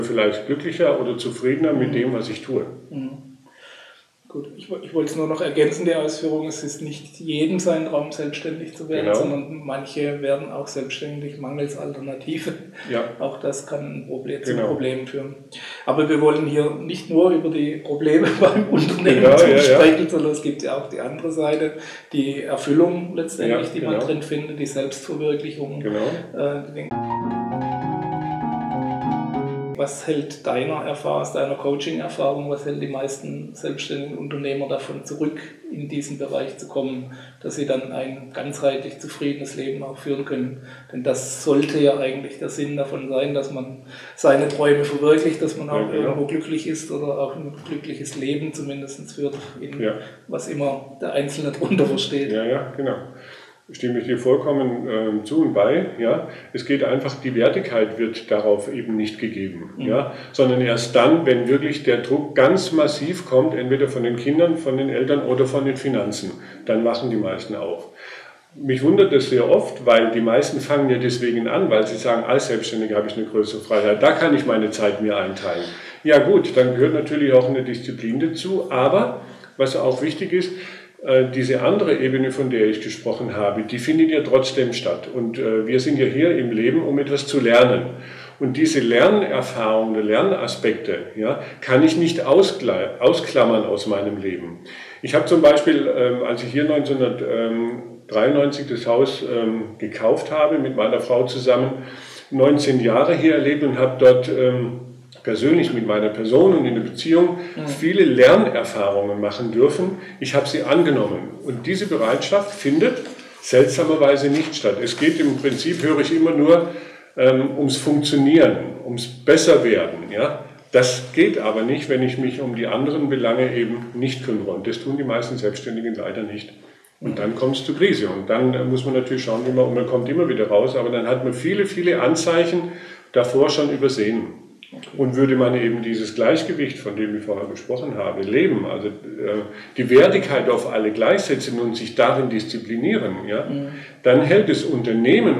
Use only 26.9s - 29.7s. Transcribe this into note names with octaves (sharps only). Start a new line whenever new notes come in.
A#2 G#5
A#5
F#3 A#3
G#5
C3 F#5
G#5
F#5
D#3 F#3 G#5
F#5
G#5
D#3 F#5
G#5
F#5
A#3 G#5
F#5
G#5
C3 F#5
G#5
F#5
D#3 A#3 G#5
F#5
C#3 F#5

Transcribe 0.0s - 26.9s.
vielleicht glücklicher oder zufriedener mit dem, was ich tue. Mhm. Gut, ich, ich, wollte es nur noch ergänzen, die Ausführung, es ist nicht jedem sein Traum, selbstständig zu werden, genau. sondern manche werden auch selbstständig mangels Alternative. Ja. Auch das kann ein Problem, genau. zu Problemen führen. Aber wir wollen hier nicht nur über die Probleme beim Unternehmen genau, ja, sprechen, ja. sondern es gibt ja auch die andere Seite, die Erfüllung letztendlich, die man genau. drin findet, die Selbstverwirklichung. Genau. Äh,